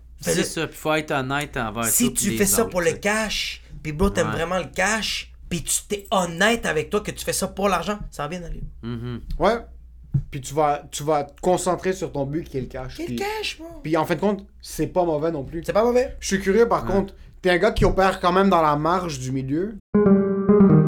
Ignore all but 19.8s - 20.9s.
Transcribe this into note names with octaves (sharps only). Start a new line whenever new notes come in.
G#3
G3
G#3
G3
D#3